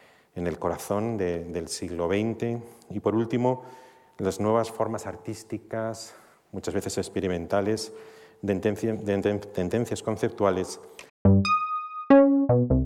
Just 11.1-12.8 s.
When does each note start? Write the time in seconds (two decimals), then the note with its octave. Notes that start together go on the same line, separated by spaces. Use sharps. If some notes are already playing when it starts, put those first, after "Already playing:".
11.25 G2
11.45 D#6
12.10 C#4
12.49 B2
12.70 C2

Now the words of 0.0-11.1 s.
en el corazón del siglo XX. Y por último, las nuevas formas artísticas, muchas veces experimentales, de, tendencias conceptuales